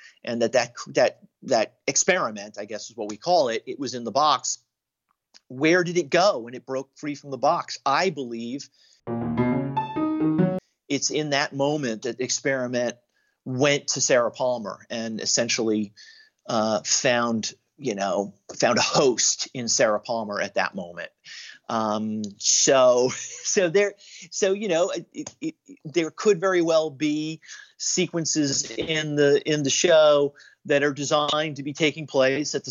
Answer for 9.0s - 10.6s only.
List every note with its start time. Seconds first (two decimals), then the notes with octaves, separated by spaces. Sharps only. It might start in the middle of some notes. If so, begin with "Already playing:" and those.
9.07 A#2
9.21 D#2
9.37 B2
9.52 C#3
9.77 A5
9.96 D#4
10.20 D#3
10.38 F#3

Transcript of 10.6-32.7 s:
it's in that moment that experiment went to sarah palmer and essentially uh, found you know, found a host in Sarah Palmer at that moment. Um, so, so there, so you know, it, it, there could very well be sequences in the in the show that are designed to be taking place at the